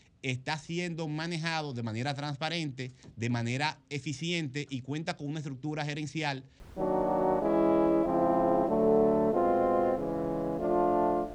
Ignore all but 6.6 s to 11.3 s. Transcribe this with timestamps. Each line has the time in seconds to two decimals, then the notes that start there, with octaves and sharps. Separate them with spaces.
6.77 D#3 F#3 A#3 D4 F#4
7.40 E3 G#3 C#4 E4
8.04 C#3 F3 G#3 C4 E4
8.68 D3 F#3 A3
9.31 B2 G#3 C4 F4
9.95 C#3 E3 G#3
10.59 F3 A3 D4 F4